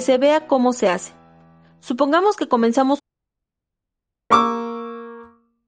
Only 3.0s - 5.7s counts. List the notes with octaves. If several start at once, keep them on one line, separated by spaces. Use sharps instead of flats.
A#3 C#6 D6 E6